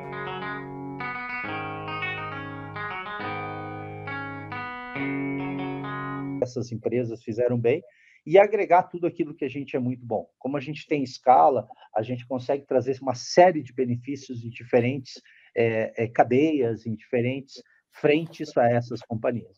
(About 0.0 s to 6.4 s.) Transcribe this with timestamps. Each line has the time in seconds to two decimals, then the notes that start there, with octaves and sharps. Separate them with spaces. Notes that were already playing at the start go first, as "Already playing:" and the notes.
Already playing: F#2 C#3
0.13 G#3
0.27 F#3
0.42 G#3
1.00 B3
1.15 B3
1.29 B3
1.44 G#2 D#3 C#4
1.88 D#4
2.02 F#4
2.18 D#4
2.32 C#4
2.76 G#3
2.91 F#3
3.06 G#3
3.20 G#2 D#3 B3
4.07 C#4
4.52 B3
4.96 F#2 C#3
5.40 F#3
5.59 F#3
5.84 G#3